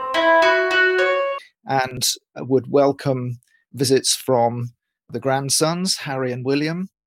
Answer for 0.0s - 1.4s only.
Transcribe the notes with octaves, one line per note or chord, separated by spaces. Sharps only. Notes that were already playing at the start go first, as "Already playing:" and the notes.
Already playing: C4
E4
F#4
F#4
C#5